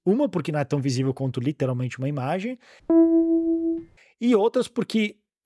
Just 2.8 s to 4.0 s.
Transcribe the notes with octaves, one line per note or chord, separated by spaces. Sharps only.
E4